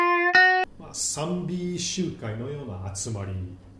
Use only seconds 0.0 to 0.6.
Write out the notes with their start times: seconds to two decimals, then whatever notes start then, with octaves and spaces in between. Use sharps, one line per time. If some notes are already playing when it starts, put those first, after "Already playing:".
Already playing: F4
0.35 F#4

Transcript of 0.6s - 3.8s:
賛美集会のような集まり